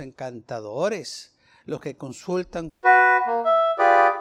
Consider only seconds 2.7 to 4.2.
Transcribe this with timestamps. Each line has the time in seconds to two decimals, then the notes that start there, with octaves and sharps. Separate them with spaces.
2.84 F#4 B4
3.27 A#3
3.45 E5
3.79 F4 G4 G#4 B4 D5